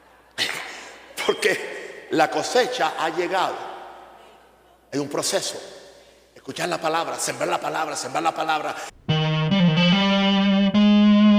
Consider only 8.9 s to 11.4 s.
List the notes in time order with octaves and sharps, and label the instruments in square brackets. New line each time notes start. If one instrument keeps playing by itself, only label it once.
[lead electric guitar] D#3
G3
F3
D#3
F3
G3
G#3